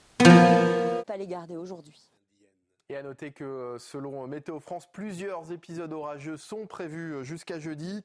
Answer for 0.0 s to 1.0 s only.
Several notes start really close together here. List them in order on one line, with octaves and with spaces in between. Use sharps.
B3 F3 A#3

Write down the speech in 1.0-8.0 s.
pas les garder aujourd'hui. Et à noter que selon Météo France, plusieurs épisodes orageux sont prévus jusqu'à jeudi.